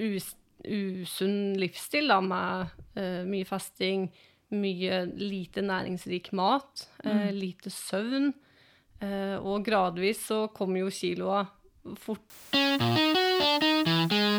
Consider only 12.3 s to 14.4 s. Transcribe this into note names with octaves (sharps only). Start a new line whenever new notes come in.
C#4
A#2
D#4
F#4
D4
D#4
E3
G#3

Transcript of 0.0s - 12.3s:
usunn livsstil, da, med mye fasting, mye lite næringsrik mat, eh, lite søvn. Eh, og gradvis så kom jo kiloa fort,